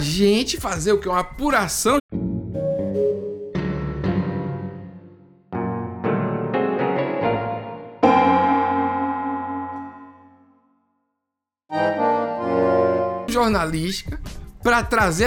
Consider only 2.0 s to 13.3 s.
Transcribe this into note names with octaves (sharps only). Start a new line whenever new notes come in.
A#1 F#2 A2
D#3 C#5
G2
G#4
C#2 D3 F#3
G2 C#3 F3 F#3
F#2 A#2
A#2 D3 D#3 F#3 G3 A3
G#3 C4 F#4 G#4 E5
C#3 F#3 B3 G#4 A#4
C4 D4 E4 C#5
A1 A#2 D4 F4 A#4 F5
F#2 A#3 C4 G5
G#2 E3 D#4 G5 A#5
A#3 D4
F#2 A#2 F4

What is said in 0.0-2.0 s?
gente fazer o que? Uma apuração